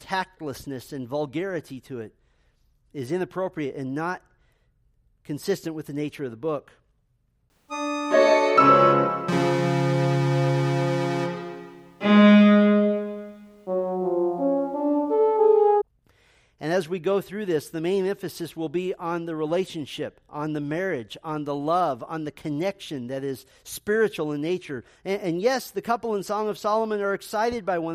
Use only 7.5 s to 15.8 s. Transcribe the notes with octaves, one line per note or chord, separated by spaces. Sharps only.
D4 D#6
F#4 A4 C#5 D#5 C#7
C#3 F3 G#3 C#4 B4 E6
C#3 F3
G#3
F#3
F3
C#4
D4
A4
G#4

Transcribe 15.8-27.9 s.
And as we go through this, the main emphasis will be on the relationship, on the marriage, on the love, on the connection that is spiritual in nature. And, and, yes, the couple in Song of Solomon are excited by one